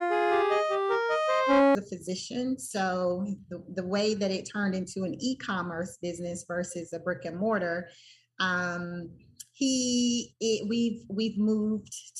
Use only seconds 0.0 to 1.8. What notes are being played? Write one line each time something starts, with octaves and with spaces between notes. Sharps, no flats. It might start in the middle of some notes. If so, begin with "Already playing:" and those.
Already playing: F4
G#4
G4
D#5
G4
A#4
D#5
C5
C#4